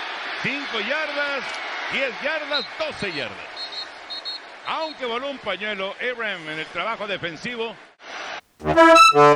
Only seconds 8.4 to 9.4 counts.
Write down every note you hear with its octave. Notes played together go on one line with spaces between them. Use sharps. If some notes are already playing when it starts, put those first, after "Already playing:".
D#2
E4
E6
D3